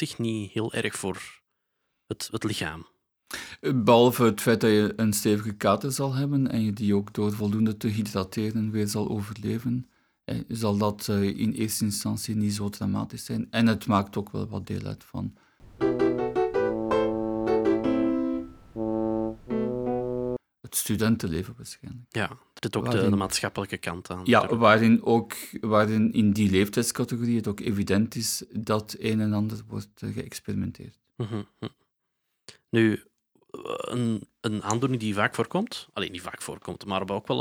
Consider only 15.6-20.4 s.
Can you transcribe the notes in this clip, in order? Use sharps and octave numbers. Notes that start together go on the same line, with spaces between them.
B2 E4 G4
E4 G4
F#4 A4
F#4 A4
A2 G4 B4
A4 C5
F#4 A4
E4 G4
C4 E4
A2
B2 A3
B3